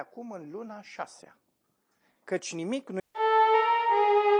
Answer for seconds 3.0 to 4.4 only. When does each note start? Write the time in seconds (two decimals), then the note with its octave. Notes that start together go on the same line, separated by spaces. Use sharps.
3.17 A4
3.54 A#4
3.92 G#4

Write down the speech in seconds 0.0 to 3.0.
acum în luna șasea. Căci nimic nu